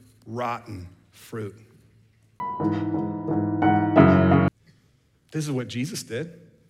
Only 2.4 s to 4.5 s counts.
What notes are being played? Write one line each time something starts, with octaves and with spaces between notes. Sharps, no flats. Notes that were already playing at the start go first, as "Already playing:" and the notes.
Already playing: B5
G#2 E3
G#2 E3
G#2 E3
G#2 E3 F#5
F#2 C#3 E3 E5
C#3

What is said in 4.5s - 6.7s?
This is what Jesus did